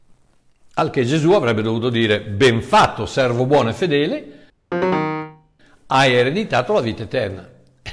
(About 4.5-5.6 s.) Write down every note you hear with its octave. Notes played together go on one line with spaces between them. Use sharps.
F3
F#3
D#3